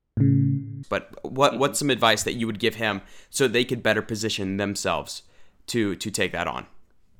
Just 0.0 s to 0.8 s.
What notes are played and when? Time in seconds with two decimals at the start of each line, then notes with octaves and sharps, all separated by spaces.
0.17 A2 C#3